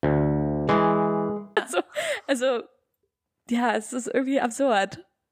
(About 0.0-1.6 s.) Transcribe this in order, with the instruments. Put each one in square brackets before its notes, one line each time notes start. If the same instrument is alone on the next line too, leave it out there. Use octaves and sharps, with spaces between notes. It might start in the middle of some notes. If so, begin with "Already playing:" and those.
[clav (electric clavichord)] D2
[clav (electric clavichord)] E3 [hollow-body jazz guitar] G#3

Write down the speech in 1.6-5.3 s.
also, also ja, es ist irgendwie absurd.